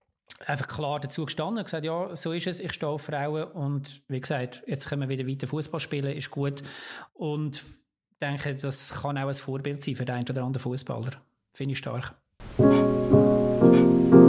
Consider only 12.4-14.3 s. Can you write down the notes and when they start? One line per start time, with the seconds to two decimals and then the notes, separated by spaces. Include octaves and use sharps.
12.59 B2 G#3 C#4
13.10 B2 G#3 C#4
13.61 C3 F3 A#3
14.12 C3 F3 A#3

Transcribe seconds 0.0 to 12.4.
einfach klar dazu gestanden und gesagt, ja, so ist es, ich stehe auf Frauen und wie gesagt, jetzt können wir wieder weiter Fußball spielen, ist gut und ich denke, das kann auch ein Vorbild sein für den einen oder anderen Fußballer. Finde ich stark.